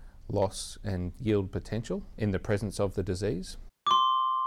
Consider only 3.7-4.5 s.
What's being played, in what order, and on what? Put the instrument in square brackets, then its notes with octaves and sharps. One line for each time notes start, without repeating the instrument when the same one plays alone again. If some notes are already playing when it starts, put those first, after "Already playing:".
[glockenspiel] D6
C6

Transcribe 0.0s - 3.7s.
loss and yield potential in the presence of the disease.